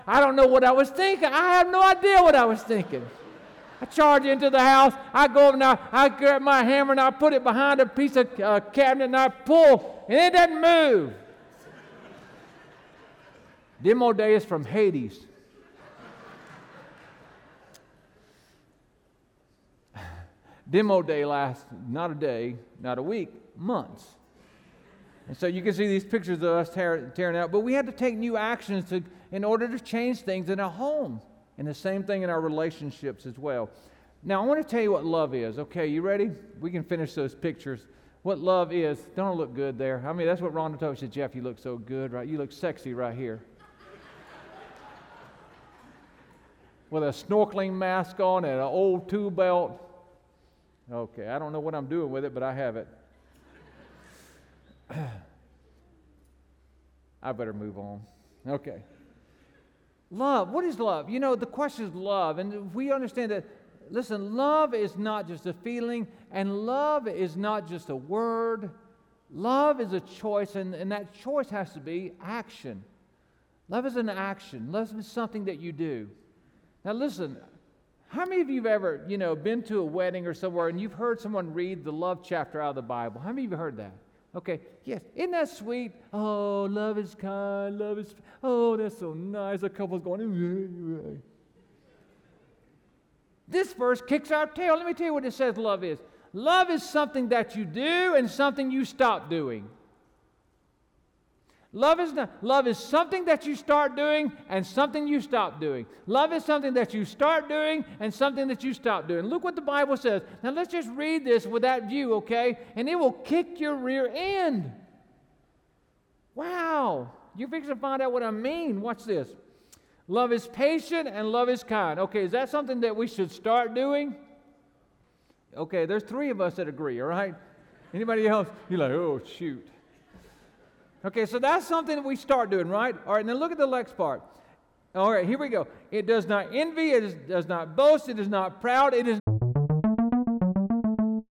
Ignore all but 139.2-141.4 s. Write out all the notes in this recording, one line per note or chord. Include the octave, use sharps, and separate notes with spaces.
A2
B2
D3
D#3
A3
A#3
B3
A#3
F#3
G3
A#3
A3
A3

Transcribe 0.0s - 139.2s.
I don't know what I was thinking. I have no idea what I was thinking. I charge into the house. I go over and I, I grab my hammer and I put it behind a piece of uh, cabinet and I pull, and it doesn't move. Demo day is from Hades. Demo day lasts not a day, not a week, months. And so you can see these pictures of us tear, tearing out. But we had to take new actions to, in order to change things in our home. And the same thing in our relationships as well. Now, I want to tell you what love is. Okay, you ready? We can finish those pictures. What love is. Don't look good there. I mean, that's what Rhonda told me. She said, Jeff, you look so good, right? You look sexy right here. With a snorkeling mask on and an old tool belt. Okay, I don't know what I'm doing with it, but I have it. I better move on. Okay. Love. What is love? You know, the question is love. And we understand that, listen, love is not just a feeling, and love is not just a word. Love is a choice, and, and that choice has to be action. Love is an action. Love is something that you do. Now, listen, how many of you have ever, you know, been to a wedding or somewhere and you've heard someone read the love chapter out of the Bible? How many of you heard that? Okay, yes. Isn't that sweet? Oh, love is kind, love is, oh, that's so nice. A couple's going, this verse kicks our tail. Let me tell you what it says love is. Love is something that you do and something you stop doing. Love is not, love is something that you start doing and something you stop doing. Love is something that you start doing and something that you stop doing. Look what the Bible says. Now let's just read this with that view, okay? And it will kick your rear end. Wow. You're fixing to find out what I mean. Watch this. Love is patient and love is kind. Okay, is that something that we should start doing? Okay, there's three of us that agree, all right? Anybody else? You're like, oh, shoot. Okay, so that's something that we start doing, right? All right, now look at the next part. All right, here we go. It does not envy, it is, does not boast, it is not proud, it is